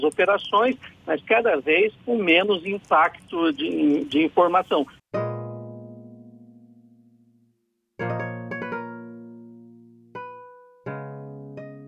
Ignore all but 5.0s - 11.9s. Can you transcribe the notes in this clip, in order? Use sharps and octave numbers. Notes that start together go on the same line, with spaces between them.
A#2 G#3 B3 D#5
A#2 F3 A#3 C#5
D#5
C#5
C#5
B4
A#4
B4
C#3 G#3 B3
D#5